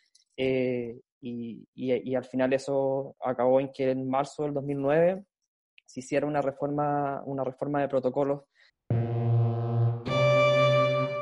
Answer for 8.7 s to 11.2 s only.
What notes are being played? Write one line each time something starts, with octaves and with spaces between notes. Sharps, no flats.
A#2
C3 D5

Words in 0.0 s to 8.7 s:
eh, y, y, al final eso acabó en que en marzo del 2009 se hiciera una reforma, una reforma de protocolos,